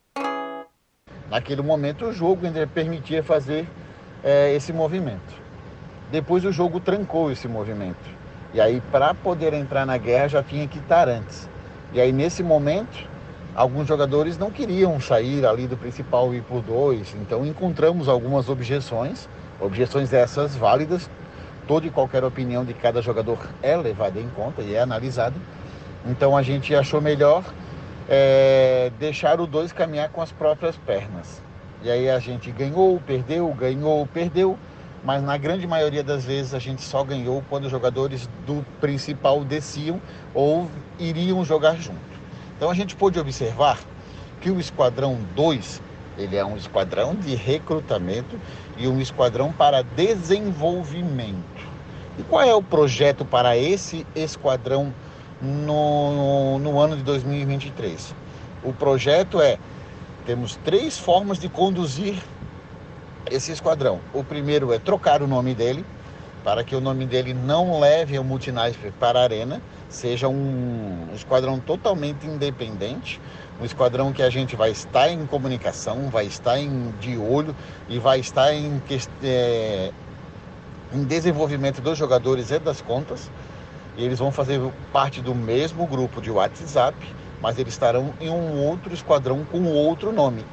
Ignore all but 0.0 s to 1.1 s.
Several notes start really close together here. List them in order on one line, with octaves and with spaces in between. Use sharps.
C#4 E3 G#4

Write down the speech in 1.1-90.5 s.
Naquele momento o jogo ainda permitia fazer é, esse movimento. Depois o jogo trancou esse movimento. E aí, para poder entrar na guerra, já tinha que estar antes. E aí, nesse momento, alguns jogadores não queriam sair ali do principal e ir por dois. Então, encontramos algumas objeções, objeções essas válidas. Toda e qualquer opinião de cada jogador é levada em conta e é analisada. Então, a gente achou melhor é, deixar o dois caminhar com as próprias pernas. E aí a gente ganhou, perdeu, ganhou, perdeu mas na grande maioria das vezes a gente só ganhou quando os jogadores do principal desciam ou iriam jogar junto. Então a gente pôde observar que o esquadrão 2, ele é um esquadrão de recrutamento e um esquadrão para desenvolvimento. E qual é o projeto para esse esquadrão no, no ano de 2023? O projeto é temos três formas de conduzir esse esquadrão. O primeiro é trocar o nome dele, para que o nome dele não leve o Multinational para a arena, seja um, esquadrão totalmente independente, um esquadrão que a gente vai estar em comunicação, vai estar em, de olho e vai estar em, é, em desenvolvimento dos jogadores e das contas. E eles vão fazer parte do mesmo grupo de WhatsApp, mas eles estarão em um outro esquadrão com outro nome.